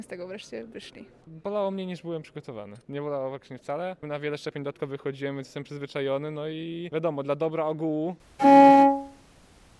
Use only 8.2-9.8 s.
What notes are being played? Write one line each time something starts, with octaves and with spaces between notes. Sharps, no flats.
C#4